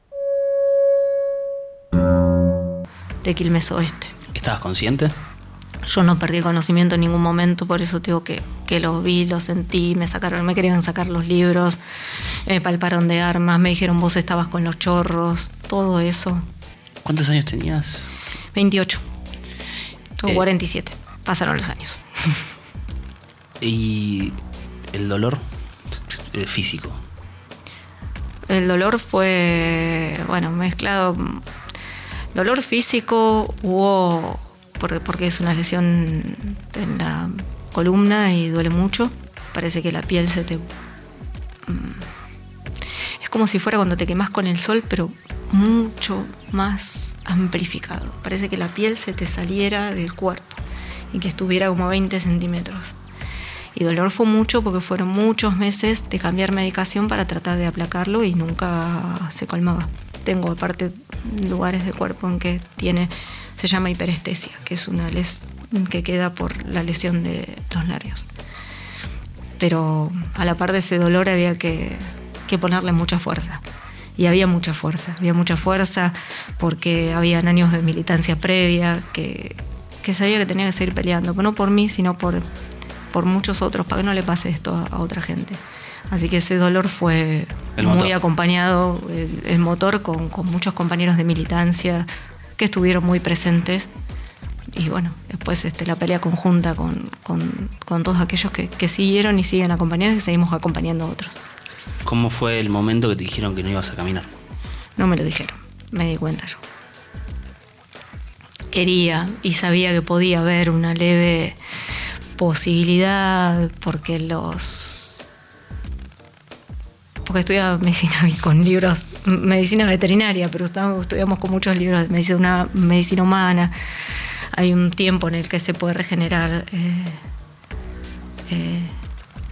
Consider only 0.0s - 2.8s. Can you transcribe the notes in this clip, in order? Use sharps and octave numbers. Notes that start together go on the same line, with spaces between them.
C#5
F2 C#5